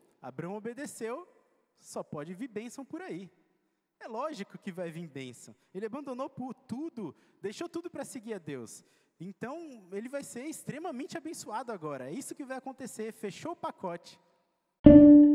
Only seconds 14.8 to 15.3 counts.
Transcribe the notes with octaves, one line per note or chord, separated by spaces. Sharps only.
D4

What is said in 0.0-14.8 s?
Abraão obedeceu, só pode vir bênção por aí. É lógico que vai vir bênção. Ele abandonou tudo, deixou tudo para seguir a Deus. Então, ele vai ser extremamente abençoado agora. É isso que vai acontecer. Fechou o pacote,